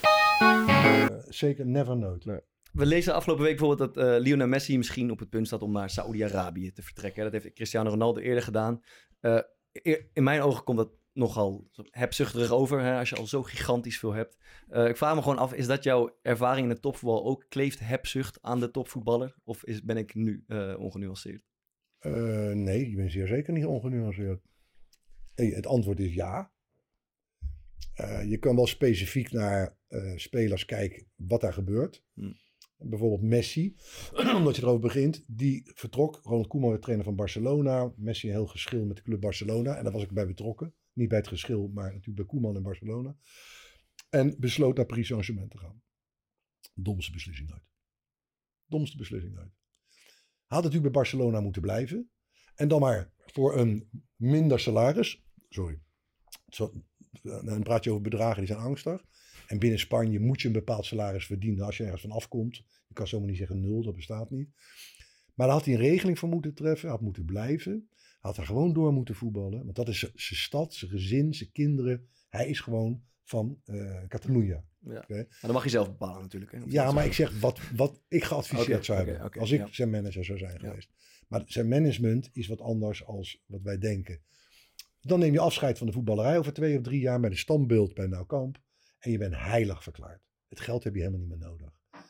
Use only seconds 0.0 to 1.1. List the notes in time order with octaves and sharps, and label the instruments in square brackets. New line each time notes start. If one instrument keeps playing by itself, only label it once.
[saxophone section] D#5 [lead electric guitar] G#5
[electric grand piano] A3 [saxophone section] F#4
[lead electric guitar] G2 C#3 [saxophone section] C#4
[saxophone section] F#2 C#3 [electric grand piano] A2 C4 C#7 [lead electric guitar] G#4